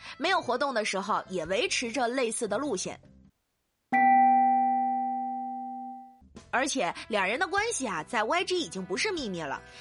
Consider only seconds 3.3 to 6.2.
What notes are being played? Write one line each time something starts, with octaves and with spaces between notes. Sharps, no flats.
B3 G5 B6 D7